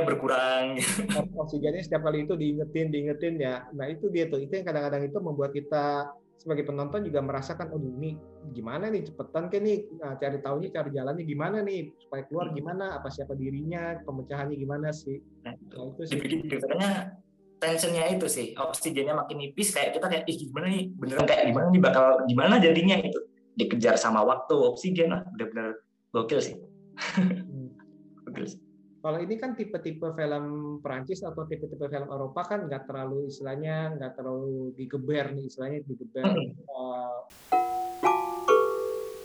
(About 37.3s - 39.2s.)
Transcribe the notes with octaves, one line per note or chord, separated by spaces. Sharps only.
F4 A#4 F#5
F4 F#4 F5 G#5 A5 D6
G4 A4 B4 C#6 D6